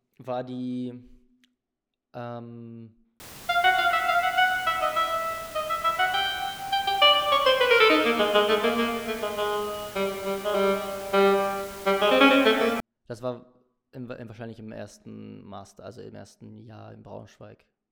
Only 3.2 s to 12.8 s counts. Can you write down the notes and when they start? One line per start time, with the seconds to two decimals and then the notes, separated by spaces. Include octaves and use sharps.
3.49 F5
3.64 F#5
3.78 F5
3.93 E5
4.08 F5
4.23 F#5
4.37 F#5
4.67 E5
4.81 D#5
4.96 E5
5.55 D#5
5.70 E5
5.84 E5
5.99 F#5
6.14 G5
6.72 G5
6.87 G5
7.02 D5
7.31 C#5
7.46 C5
7.60 B4
7.70 A#4
7.80 A4
7.90 D#4
8.05 A#3
8.19 G#3
8.34 G#3
8.49 A3
8.63 A#3
8.78 A#3
9.07 A3
9.22 G#3
9.37 G#3
9.96 G3
10.25 G3
10.44 G#3
10.54 G3
11.13 G3
11.86 G3
12.01 G#3
12.11 C4
12.21 C#4
12.30 C4
12.45 A3
12.60 A#3